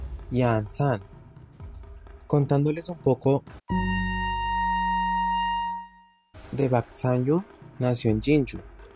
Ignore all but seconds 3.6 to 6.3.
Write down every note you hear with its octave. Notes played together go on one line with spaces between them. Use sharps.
G1 F#3 A#5